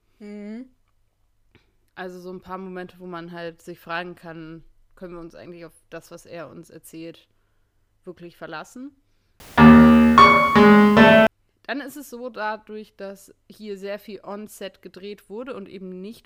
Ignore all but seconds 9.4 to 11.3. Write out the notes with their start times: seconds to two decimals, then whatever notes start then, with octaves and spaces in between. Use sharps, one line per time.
9.58 D#2
10.18 C#6
10.55 G#3
10.97 A3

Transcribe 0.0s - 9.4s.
Mhm. Also so ein paar Momente, wo man halt sich fragen kann, können wir uns eigentlich auf das, was er uns erzählt, wirklich verlassen?